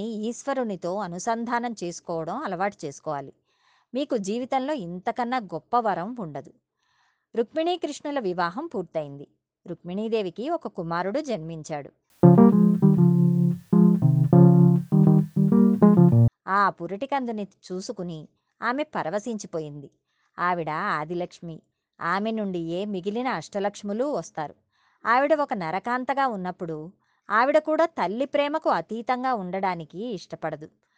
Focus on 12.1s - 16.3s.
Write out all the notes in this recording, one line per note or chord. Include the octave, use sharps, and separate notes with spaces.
C#3 F3
G3 A#3
F3 G#3
D#3 G3
C#3 F3
F3 G#3
C3 D#3
C#3 F3
D#3 G3
D#3 G3
D#3 G3
G3 A#3
F3 G#3
C#3 F3
A#2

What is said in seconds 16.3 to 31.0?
ఆ పురిటికందుని చూసుకుని ఆమె పరవశించిపోయింది. ఆవిడ ఆదిలక్ష్మి. ఆమె నుండి ఏ మిగిలిన అష్టలక్ష్ములు వస్తారు. ఆవిడ ఒక నరకాంతగా ఉన్నప్పుడు ఆవిడ కూడా తల్లి ప్రేమకు అతీతంగా ఉండడానికి ఇష్టపడదు.